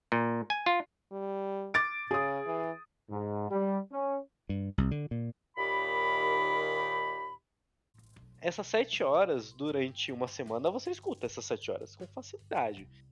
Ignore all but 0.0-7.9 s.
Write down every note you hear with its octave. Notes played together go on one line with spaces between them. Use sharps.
A#2
G#5
F4
G3
D6 A6 D7
C#3 G#4 D#6
E3
G#2
G3
C#4
G2
C2
D3
A#2
D#2 A#2 D#3 G4 B5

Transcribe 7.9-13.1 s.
Essas 7 horas, durante uma semana, você escuta essas 7 horas com facilidade.